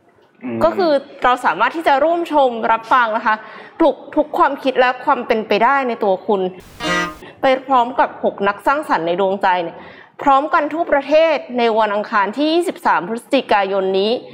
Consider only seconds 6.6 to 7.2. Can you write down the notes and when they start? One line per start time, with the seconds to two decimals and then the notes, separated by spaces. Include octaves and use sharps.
6.80 A#3
6.83 D#4
6.87 F3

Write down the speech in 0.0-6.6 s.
มก็คือเราสามารถที่จะร่วมชมรับฟังนะคะปลุกทุกความคิดและความเป็นไปได้ในตัวคุณ